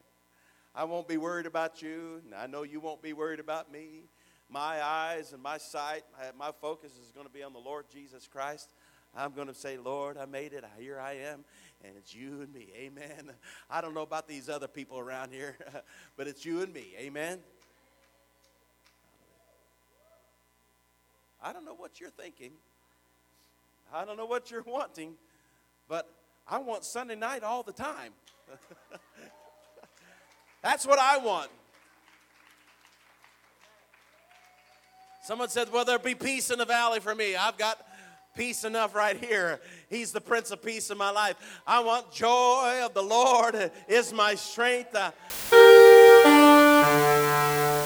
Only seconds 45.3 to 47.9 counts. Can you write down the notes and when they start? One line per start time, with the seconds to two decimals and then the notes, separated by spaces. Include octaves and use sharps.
45.52 G4 A#4
46.24 D4
46.82 D3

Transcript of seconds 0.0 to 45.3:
I won't be worried about you, and I know you won't be worried about me. My eyes and my sight, my focus is going to be on the Lord Jesus Christ. I'm going to say, Lord, I made it. Here I am. And it's you and me. Amen. I don't know about these other people around here, but it's you and me. Amen. I don't know what you're thinking. I don't know what you're wanting, but I want Sunday night all the time. That's what I want. Someone said, Well, there'll be peace in the valley for me. I've got peace enough right here. He's the Prince of Peace in my life. I want joy of the Lord is my strength. Uh,